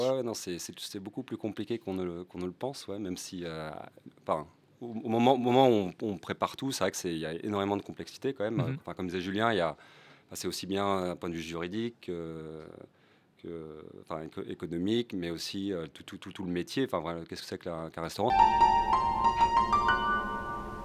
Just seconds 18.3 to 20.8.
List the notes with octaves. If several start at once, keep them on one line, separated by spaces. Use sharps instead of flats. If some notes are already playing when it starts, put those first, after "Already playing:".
Already playing: G5 A5
A#5
A#5
C6
A#5
A#5
C6
D6
F#6